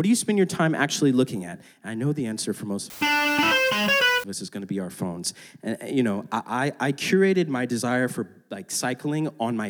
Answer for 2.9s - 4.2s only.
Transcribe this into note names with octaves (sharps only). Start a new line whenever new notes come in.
D4
D4 E4
C5
G#3 C6
C#5
B4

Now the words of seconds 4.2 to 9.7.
of us is going to be our phones. And uh, you know, I, I curated my desire for like cycling on my